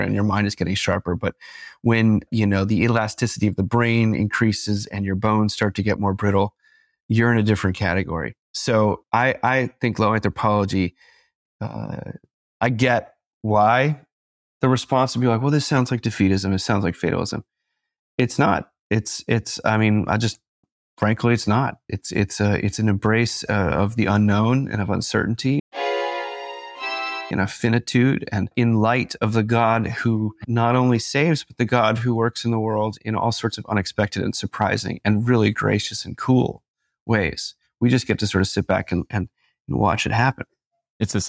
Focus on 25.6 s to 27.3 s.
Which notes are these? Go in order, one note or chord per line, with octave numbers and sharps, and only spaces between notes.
F4 G#4 B4 C#5 F5 F#5
A#5
E4 G4 C6 E6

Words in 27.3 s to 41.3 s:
and of finitude and in light of the God who not only saves, but the God who works in the world in all sorts of unexpected and surprising and really gracious and cool ways. We just get to sort of sit back and, and and watch it happen. It's this